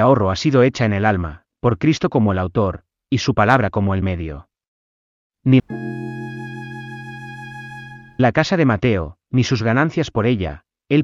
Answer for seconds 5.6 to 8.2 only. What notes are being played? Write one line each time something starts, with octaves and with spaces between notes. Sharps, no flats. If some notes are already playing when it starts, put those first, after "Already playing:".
C3 A3 D#4 F4 G#5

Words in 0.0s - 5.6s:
ahorro ha sido hecha en el alma, por Cristo como el autor, y su palabra como el medio. Ni